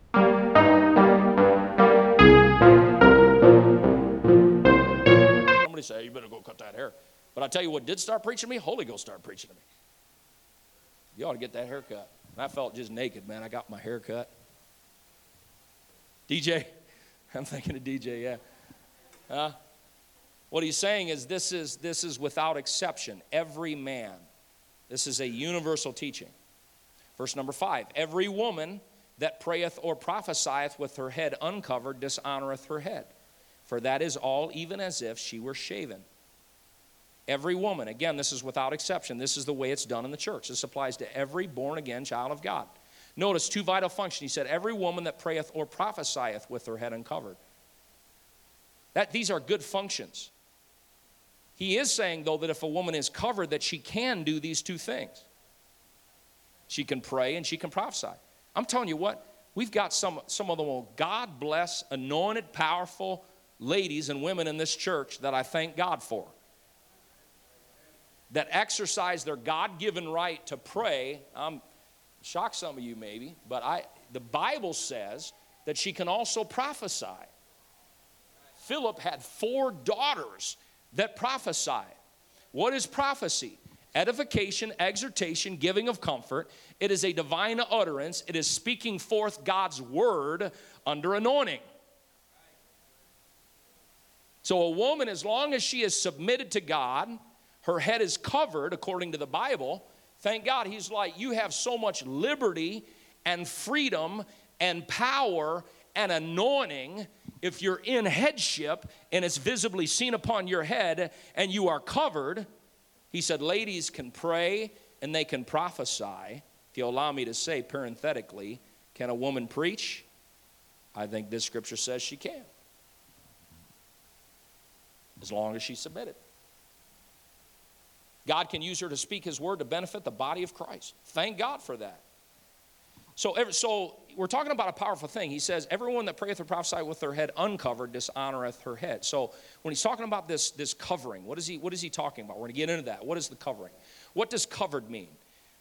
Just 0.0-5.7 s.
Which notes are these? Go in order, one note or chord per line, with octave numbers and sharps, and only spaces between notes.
G3 A#3
G2 D#4
G3 A#3
G2
G3 A#3
C2 G#4
A#2 F3
C2 A#4
A#2 F3
C2
A#2 F3
C2 C5
A#2 F3 C#5
C5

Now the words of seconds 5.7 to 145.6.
Nobody said, you better go cut that hair. But I tell you what did start preaching to me? Holy Ghost started preaching to me. You ought to get that haircut. And I felt just naked, man. I got my hair cut. DJ, I'm thinking of DJ, yeah. Huh? What he's saying is this is this is without exception, every man. This is a universal teaching. Verse number 5. Every woman that prayeth or prophesieth with her head uncovered dishonoreth her head, for that is all even as if she were shaven. Every woman, again, this is without exception. This is the way it's done in the church. This applies to every born again child of God. Notice two vital functions. He said, Every woman that prayeth or prophesieth with her head uncovered. That, these are good functions. He is saying, though, that if a woman is covered, that she can do these two things. She can pray and she can prophesy. I'm telling you what, we've got some, some of the most God bless, anointed, powerful ladies and women in this church that I thank God for. That exercise their God given right to pray. I'm shock some of you maybe, but I, the Bible says that she can also prophesy. Philip had four daughters that prophesy. What is prophecy? Edification, exhortation, giving of comfort. It is a divine utterance. It is speaking forth God's word under anointing. So, a woman, as long as she is submitted to God, her head is covered according to the Bible. Thank God, He's like, you have so much liberty and freedom and power and anointing if you're in headship and it's visibly seen upon your head and you are covered. He said, ladies can pray and they can prophesy. If you'll allow me to say parenthetically, can a woman preach? I think this scripture says she can. As long as she's submitted. God can use her to speak his word to benefit the body of Christ. Thank God for that. So, every, so we're talking about a powerful thing. He says, Everyone that prayeth or prophesieth with their head uncovered dishonoreth her head. So when he's talking about this, this covering, what is, he, what is he talking about? We're going to get into that. What is the covering? What does covered mean?